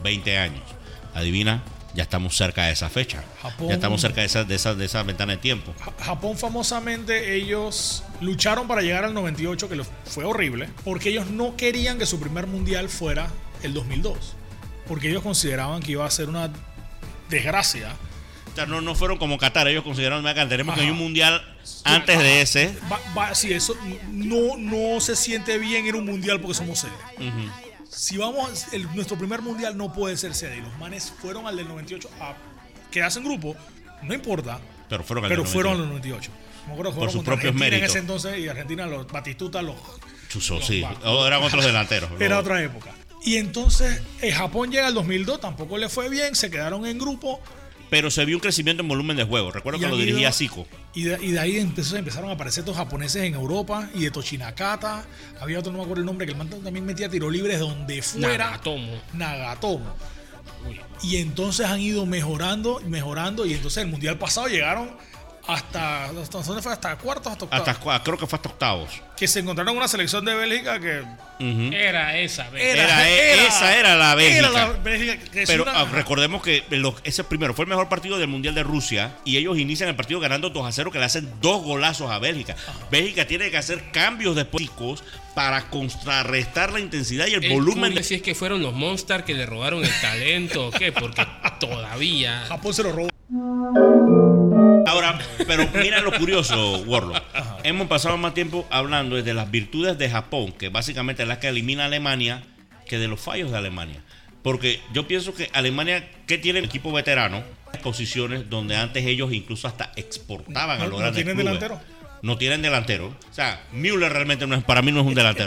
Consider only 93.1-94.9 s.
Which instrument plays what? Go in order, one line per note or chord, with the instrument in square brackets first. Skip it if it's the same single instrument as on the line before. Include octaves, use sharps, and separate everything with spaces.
[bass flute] B3
[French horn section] A2 D#4 G4 [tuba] A#3 [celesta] A4 C#5 D#5
[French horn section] A#2 [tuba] F3 [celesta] A4
[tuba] A3 [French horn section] G4 D5 D#5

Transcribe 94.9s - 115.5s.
Ahora, pero mira lo curioso, Warlock. Hemos pasado más tiempo hablando de las virtudes de Japón, que básicamente es la que elimina a Alemania, que de los fallos de Alemania. Porque yo pienso que Alemania, que tiene el equipo veterano, posiciones donde antes ellos incluso hasta exportaban No- a los no grandes tienen clubes. delantero. No tienen delantero. O sea, Müller realmente no es, para mí no es un delantero.